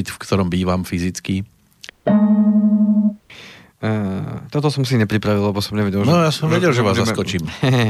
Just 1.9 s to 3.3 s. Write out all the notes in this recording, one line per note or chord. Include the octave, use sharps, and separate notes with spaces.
G#3 A3 D#5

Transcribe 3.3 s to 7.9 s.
Uh, toto som si nepripravil, lebo som nevedel, no, že... No ja som vedel, že, že vás budeme, zaskočím.